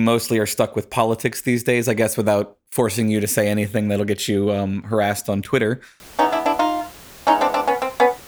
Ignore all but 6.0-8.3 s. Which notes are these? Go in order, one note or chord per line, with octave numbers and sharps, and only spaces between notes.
E3 G#3 B3 C#4 D#4
D4 E4
D4 E4
D#4 F4
E3 G#3 B3 C#4 D#4
C4 D4
C4 D4
B3 C#4
C4
B3 C#4